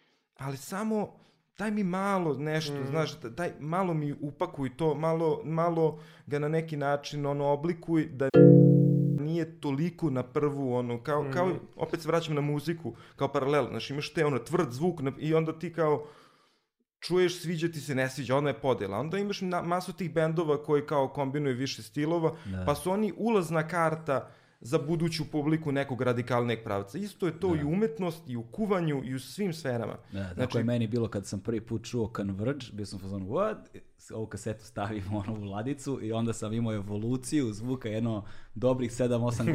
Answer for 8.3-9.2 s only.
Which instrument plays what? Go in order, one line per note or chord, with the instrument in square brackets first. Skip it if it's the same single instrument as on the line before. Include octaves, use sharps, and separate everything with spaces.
[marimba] C#3 F3 D4 F4 A4 B4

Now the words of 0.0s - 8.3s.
ali samo daj mi malo nešto, mm. znaš, daj malo mi upakuj to, malo, malo ga na neki način ono oblikuj da